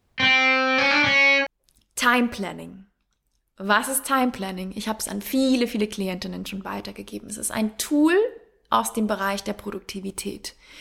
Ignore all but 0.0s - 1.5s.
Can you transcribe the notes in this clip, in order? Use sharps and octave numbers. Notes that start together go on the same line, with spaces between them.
C4
C#4
D4
C#4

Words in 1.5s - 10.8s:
Time Planning. Was ist Time Planning? Ich habe es an viele, viele Klientinnen schon weitergegeben. Es ist ein Tool aus dem Bereich der Produktivität.